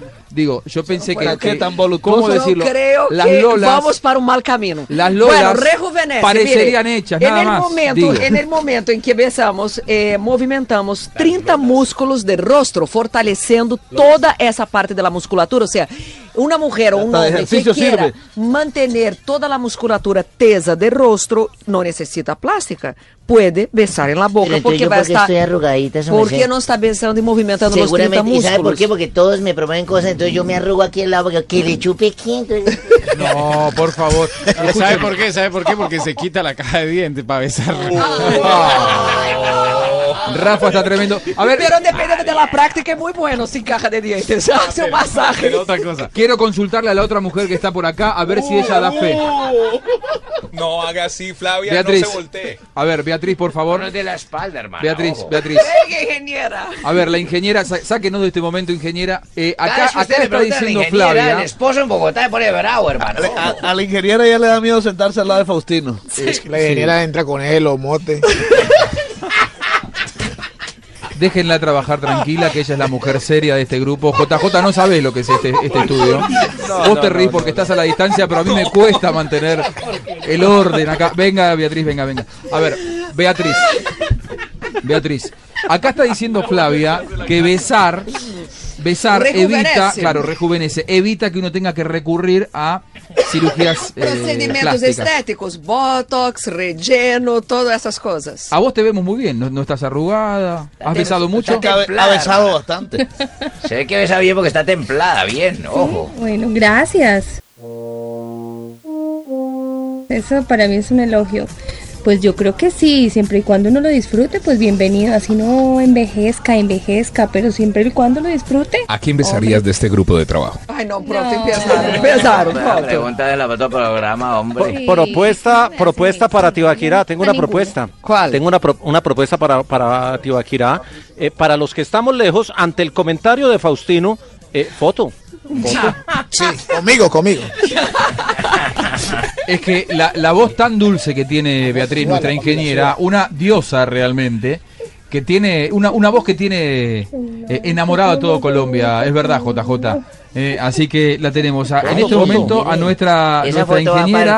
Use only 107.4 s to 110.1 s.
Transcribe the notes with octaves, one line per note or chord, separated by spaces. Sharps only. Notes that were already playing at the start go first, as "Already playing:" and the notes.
A#2
D#4
C4